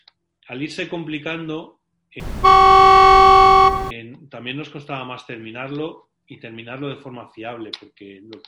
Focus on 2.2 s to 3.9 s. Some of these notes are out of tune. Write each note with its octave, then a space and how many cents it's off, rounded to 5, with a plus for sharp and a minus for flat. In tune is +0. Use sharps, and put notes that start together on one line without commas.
G4 -35 C#6 +0